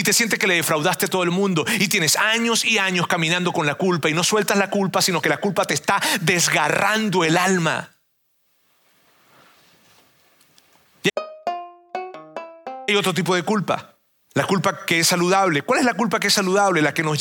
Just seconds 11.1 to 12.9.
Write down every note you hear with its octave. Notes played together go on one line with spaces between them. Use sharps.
D#5
F4
F#4
D#3
E4
C4